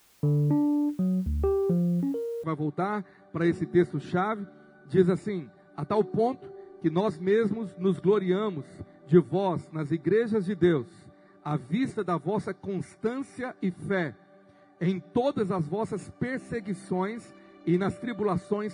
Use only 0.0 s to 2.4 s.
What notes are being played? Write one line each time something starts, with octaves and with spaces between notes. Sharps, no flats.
D3
D4
F#3
D2
G4
F3
C#4
A#4